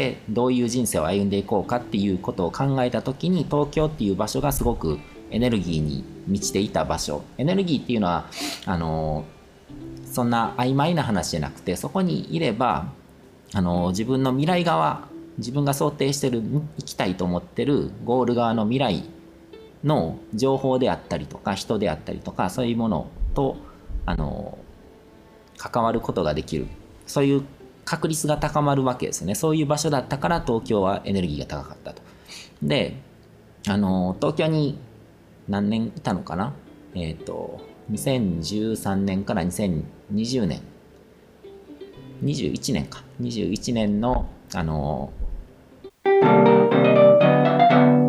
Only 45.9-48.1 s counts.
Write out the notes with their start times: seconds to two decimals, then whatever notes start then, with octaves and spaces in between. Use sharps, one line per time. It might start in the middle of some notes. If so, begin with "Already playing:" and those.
46.06 G4
46.21 C3 D#3 G3 A#3 A4
46.46 A#4
46.71 C3 D#3 G3 A#3 C5
46.84 D#5
46.96 D5
47.20 D3 F#3 B3 D#5
47.45 E5
47.59 F5
47.70 D3 F#3 B3 E5